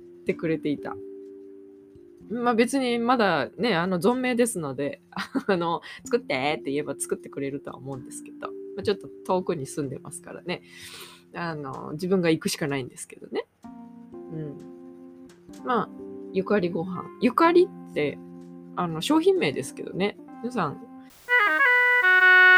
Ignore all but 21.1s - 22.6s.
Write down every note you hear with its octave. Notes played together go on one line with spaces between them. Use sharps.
B4
G#4
D#4
C#5
B4
F#4
F#4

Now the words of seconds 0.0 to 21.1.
てくれていたまあ別にまだね、あの存命ですので、あの、作ってって言えば作ってくれるとは思うんですけど、まあ、ちょっと遠くに住んでますからね、あの、自分が行くしかないんですけどね。うん。まあ、ゆかりご飯。ゆかりって、あの、商品名ですけどね、皆さん、